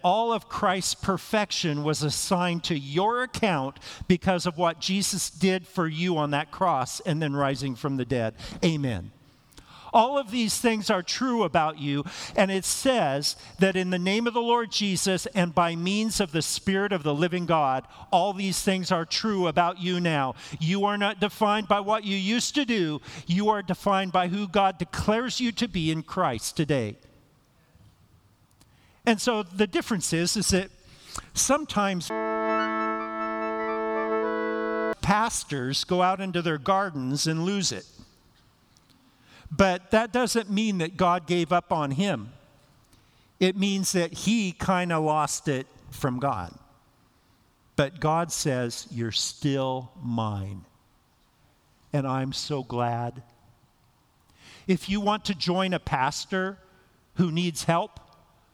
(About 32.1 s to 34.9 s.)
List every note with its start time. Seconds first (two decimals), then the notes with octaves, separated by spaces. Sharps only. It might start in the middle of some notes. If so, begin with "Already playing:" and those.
Already playing: A3 E4 A4
32.48 E6
32.59 F#6
32.79 E6
32.99 D6
33.20 E6
33.41 E6
33.59 B5
33.68 D6
33.95 D5
34.11 A4
34.22 B4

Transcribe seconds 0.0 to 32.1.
all of Christ's perfection was assigned to your account because of what Jesus did for you on that cross and then rising from the dead. Amen. All of these things are true about you. And it says that in the name of the Lord Jesus and by means of the Spirit of the living God, all these things are true about you now. You are not defined by what you used to do, you are defined by who God declares you to be in Christ today. And so the difference is, is that sometimes